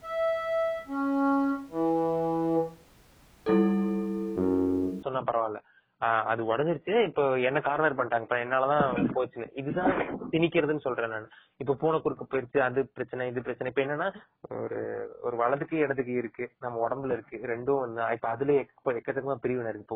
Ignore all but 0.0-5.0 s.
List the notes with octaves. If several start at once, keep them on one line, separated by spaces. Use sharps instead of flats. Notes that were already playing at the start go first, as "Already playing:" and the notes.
E5
C#4
E3
G3 E4 A4
F#2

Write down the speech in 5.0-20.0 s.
சொன்னா பரவாயில்ல. அது உடஞ்சிருச்சு. இப்போ என்ன கார்னர் பண்ணிட்டாங்க. இப்ப என்னாலதான் போச்சு. இதுதான் திணிக்கிறதுன்னு சொல்றேன் நான். இப்ப பூனை குறுக்கு போயிருச்சு. அது பிரச்சனை இது பிரச்சனை. இப்ப என்னன்னா ஒரு ஒரு வலதுக்கு இடத்துக்கு இருக்கு. நம்ம உடம்புல இருக்கு. ரெண்டும் வந்து இப்ப அதுல எக்க- எக்கச்சக்கமா பிரிவினை இருக்கு.